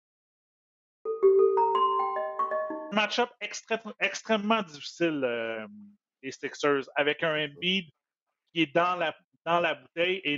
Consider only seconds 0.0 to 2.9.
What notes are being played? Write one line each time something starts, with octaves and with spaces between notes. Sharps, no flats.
A4
G4
A4
A#5
C6
G5
D#5
C#6
D#5
D#4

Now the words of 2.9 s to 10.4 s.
match-up extrêmement difficile, euh, les Sixers, avec un Embiid qui est dans la, dans la bouteille et